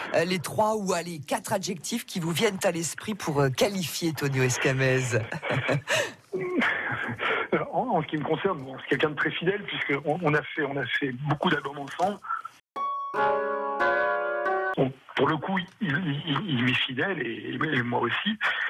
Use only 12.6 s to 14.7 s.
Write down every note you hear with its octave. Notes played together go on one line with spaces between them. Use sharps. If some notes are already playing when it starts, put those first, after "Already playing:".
C#6
G3 G#3 C#4
F4 B4 C#5 D5
F#4